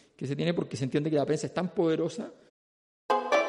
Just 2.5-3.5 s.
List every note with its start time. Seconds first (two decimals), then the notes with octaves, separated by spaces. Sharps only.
3.10 B3 G#4 C5
3.32 E4 G4 C#5 D5